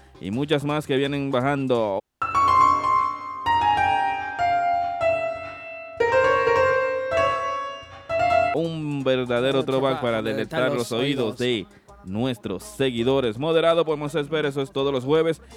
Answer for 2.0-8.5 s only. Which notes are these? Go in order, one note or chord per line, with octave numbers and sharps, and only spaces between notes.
E6
C#6
C6
C#6
C6
A#5
G#5
G5
F5
E5
A#4
C5
C#5
A#4
C5
E5
C#5
E5
F5
E5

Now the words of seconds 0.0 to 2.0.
y muchas más que vienen bajando